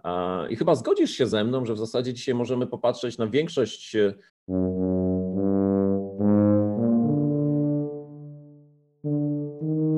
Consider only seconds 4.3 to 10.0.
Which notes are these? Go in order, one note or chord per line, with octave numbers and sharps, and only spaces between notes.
F#2
F#2
G2
G#2
A#2
D3
D3
D#3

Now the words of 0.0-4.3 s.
I chyba zgodzisz się ze mną, że w zasadzie dzisiaj możemy popatrzeć na większość e,